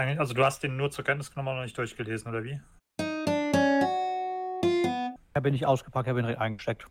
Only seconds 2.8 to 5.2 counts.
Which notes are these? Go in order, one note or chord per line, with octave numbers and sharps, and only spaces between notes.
D#4
D4
C#4
F#4
F4
B3